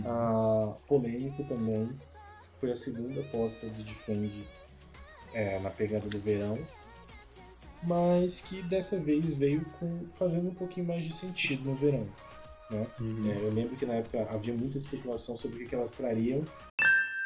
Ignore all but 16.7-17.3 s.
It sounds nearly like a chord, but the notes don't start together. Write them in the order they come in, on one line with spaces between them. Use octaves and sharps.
E7 A6 G6